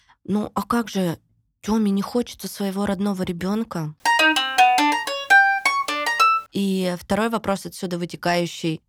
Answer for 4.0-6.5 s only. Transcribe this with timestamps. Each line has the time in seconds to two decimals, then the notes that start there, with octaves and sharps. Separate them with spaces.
4.05 A#5
4.19 D#4
4.36 C4
4.58 B3
4.78 D4
4.92 A#5
5.07 C#5
5.30 G5
5.65 C#6
5.88 D4
6.06 A#5
6.20 E6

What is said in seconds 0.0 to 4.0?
Ну, а как же Тёме не хочется своего родного ребенка.